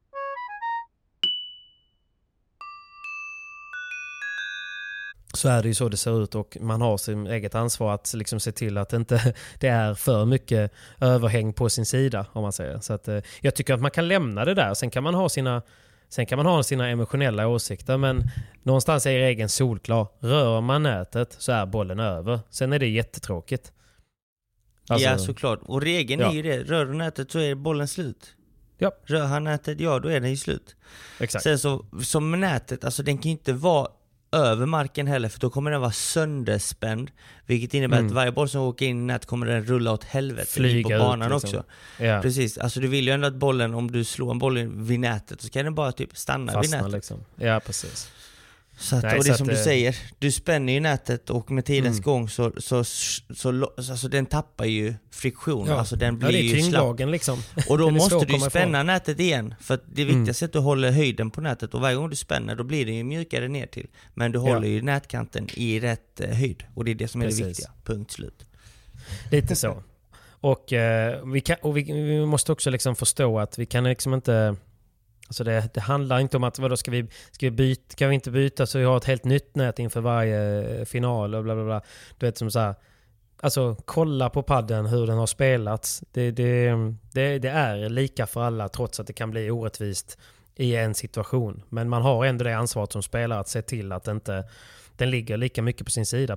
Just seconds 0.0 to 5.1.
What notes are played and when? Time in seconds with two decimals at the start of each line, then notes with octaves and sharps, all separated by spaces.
0.14 C#5
0.36 B5
0.48 G#5
0.62 A#5
1.23 F#7
2.61 D6
3.04 E7
3.73 F#6
3.91 D#7
4.22 G#6
4.38 G6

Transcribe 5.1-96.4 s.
så är det ju så det ser ut och man har sin eget ansvar att liksom se till att det inte det är för mycket överhäng på sin sida. om man säger. Så att, eh, jag tycker att man kan lämna det där. Sen kan man ha sina Sen kan man ha sina emotionella åsikter men någonstans är regeln solklar. Rör man nätet så är bollen över. Sen är det jättetråkigt. Alltså- ja, såklart. Och regeln Ja. är ju det. Rör du nätet så är bollen slut. Ja. Rör han nätet, ja då är den ju slut. Exakt. Sen så, som nätet, alltså den kan ju inte vara över marken heller för då kommer den vara sönderspänd. Vilket innebär Mm. att varje boll som åker in i nät kommer den rulla åt helvete in Flyga på ut, banan liksom. också. ja. Precis, alltså du vill ju ändå att bollen, om du slår en boll vid nätet så kan den bara typ stanna vid Fastna nätet. liksom. Ja, precis. Så att, Nej, och det så är som att, du eh, säger, du spänner ju nätet och med tidens Mm. gång så, så, så, lo- alltså den tappar ju friktion, alltså den ja, det blir är ju slapp. liksom. Och då måste du komma ifrån. spänna nätet igen. För det viktigaste är att du håller höjden på nätet och varje gång du spänner då blir det ju mjukare ner till. Men du Ja. håller ju nätkanten i rätt eh, höjd. Och det är det som är Precis. det viktiga. Punkt slut. Lite så. Och, eh, vi, kan, och vi, vi måste också liksom förstå att vi kan liksom inte... Alltså det, det handlar inte om att vadå, ska vi, ska vi byta, kan vi inte byta så vi har ett helt nytt nät inför varje eh, final och bla bla bla. Du vet som så här, Alltså kolla på padden hur den har spelats. Det, det, det, det är lika för alla trots att det kan bli orättvist i en situation. Men man har ändå det ansvaret som spelare att se till att inte den ligger lika mycket på sin sida.